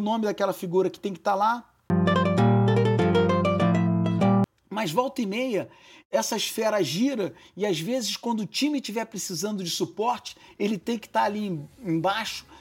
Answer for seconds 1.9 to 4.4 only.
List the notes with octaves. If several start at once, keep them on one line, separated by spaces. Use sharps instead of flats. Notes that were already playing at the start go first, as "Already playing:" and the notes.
Already playing: G2 F3
D5
C5
D5
A#2 G3
A4
A#4
A4
G2 F3 A4
A#4
C5
D5
A2 F3 D5
E5
E5
A#2 G3 D5